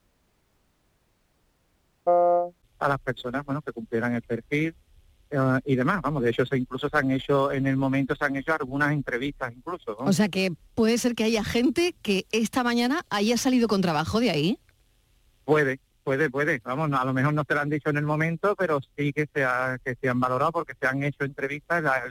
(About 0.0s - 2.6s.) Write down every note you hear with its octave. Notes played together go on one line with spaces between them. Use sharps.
F3